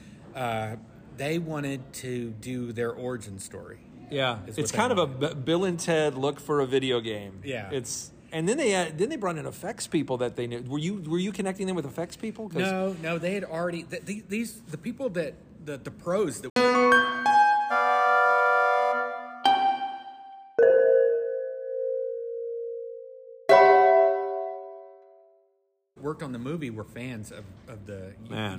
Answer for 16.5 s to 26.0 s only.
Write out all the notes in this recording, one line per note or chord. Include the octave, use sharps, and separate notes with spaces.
B3
C#6
G6
G#5
B3 D5 F5
G5
A#4 C5
G4 C#5 E5 F#5 B5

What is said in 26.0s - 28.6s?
worked on the movie were fans of, of the Man.